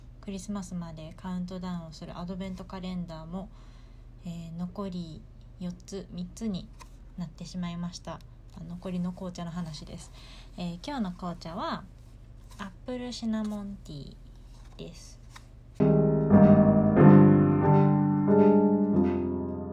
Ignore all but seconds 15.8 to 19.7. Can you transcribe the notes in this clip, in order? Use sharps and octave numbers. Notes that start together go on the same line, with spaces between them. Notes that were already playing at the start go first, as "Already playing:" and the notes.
Already playing: C2 C3 D#3 G#3 D#4
G#1 G2 D#3 A#3
G2 D3 F3 C4
D3 G3 D4 G4
G#2 G3 D4 G#4
F2 C3 F3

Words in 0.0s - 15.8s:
クリスマスまでカウントダウンをするアドベントカレンダーも、えー、残り 4つ3つに なってしまいました。残りの紅茶の話です、えー、今日の紅茶はアップルシナモンティーです。